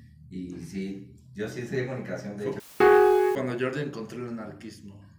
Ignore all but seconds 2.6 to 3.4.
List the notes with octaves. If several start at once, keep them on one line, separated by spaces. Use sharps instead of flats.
F#4 G#4